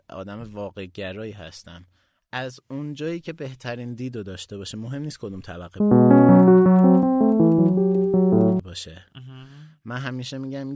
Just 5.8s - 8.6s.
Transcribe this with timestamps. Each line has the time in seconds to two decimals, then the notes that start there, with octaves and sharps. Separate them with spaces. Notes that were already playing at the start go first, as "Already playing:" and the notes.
Already playing: G#3
5.91 B2
6.11 C#4
6.29 F#3
6.48 F#4
6.66 F#3
6.84 C4
7.03 C4
7.21 A3
7.39 E3
7.58 F#3
7.77 G4
7.95 G4
8.14 F#3
8.32 A2